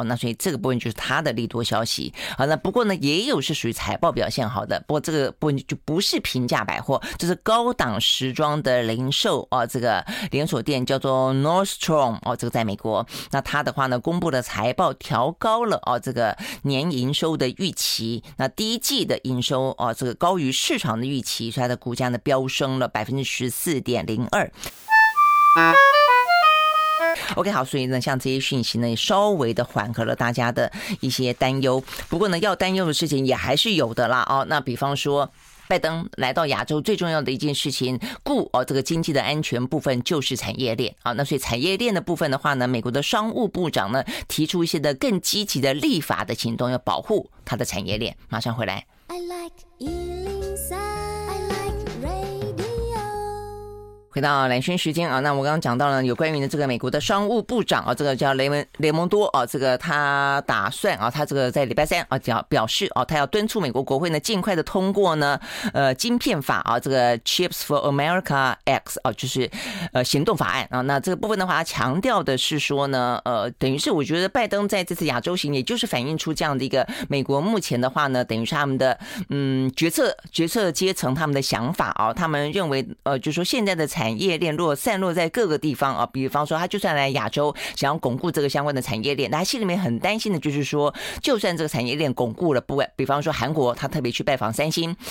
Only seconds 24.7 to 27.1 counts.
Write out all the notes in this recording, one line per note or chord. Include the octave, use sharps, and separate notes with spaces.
A5
D6
E3
C#5
D5
B4
F5
D#5
D#5
E4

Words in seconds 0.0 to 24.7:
那所以这个部分就是他的利多消息。好，那不过呢，也有是属于财报表现好的，不过这个部分就不是平价百货，这是高档时装的零售啊，这个。连锁店叫做 Nordstrom 哦，这个在美国，那它的话呢，公布的财报调高了哦，这个年营收的预期，那第一季的营收哦，这个高于市场的预期，所以它的股价呢飙升了百分之十四点零二。